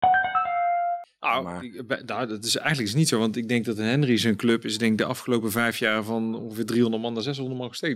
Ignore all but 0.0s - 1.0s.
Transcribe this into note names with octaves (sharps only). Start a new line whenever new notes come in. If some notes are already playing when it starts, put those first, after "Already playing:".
F#5
G6
F#5
E6
F5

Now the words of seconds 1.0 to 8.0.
Nou, maar... nou, dat is eigenlijk is niet zo, want ik denk dat Henry zijn club is, denk de afgelopen vijf jaar van ongeveer 300 man naar 600 man gestegen.